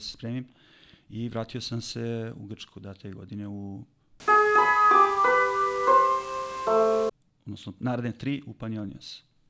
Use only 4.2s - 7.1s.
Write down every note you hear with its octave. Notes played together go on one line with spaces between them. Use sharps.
G#4
G#4 B5
G4 D6
B4
C5
A3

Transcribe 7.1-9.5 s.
odnosno naredne tri u Panionios,